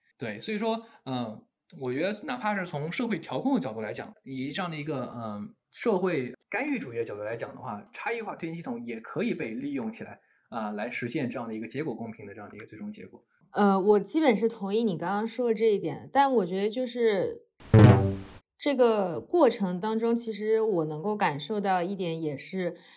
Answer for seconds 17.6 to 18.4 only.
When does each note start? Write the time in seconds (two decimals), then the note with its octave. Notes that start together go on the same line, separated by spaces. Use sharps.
17.74 A2
17.79 G#2
17.84 B2
17.89 G2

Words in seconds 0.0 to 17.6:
对，所以说，嗯，我觉得哪怕是从社会调控的角度来讲，以及这样的一个嗯社会干预主义的角度来讲的话，差异化推荐系统也可以被利用起来啊，来实现这样的一个结果公平的这样的一个最终结果。呃，我基本是同意你刚刚说的这一点，但我觉得就是。